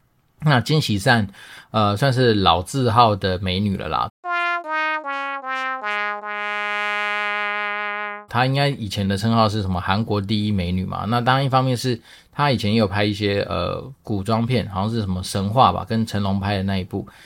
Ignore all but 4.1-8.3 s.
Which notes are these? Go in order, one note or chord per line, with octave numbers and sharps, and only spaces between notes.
F4
D#4
C#4
C4
G#3
G#3